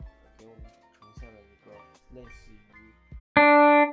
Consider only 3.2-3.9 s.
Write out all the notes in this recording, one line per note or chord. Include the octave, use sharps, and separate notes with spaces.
D4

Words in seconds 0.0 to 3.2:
给我们。呈现了一个类似于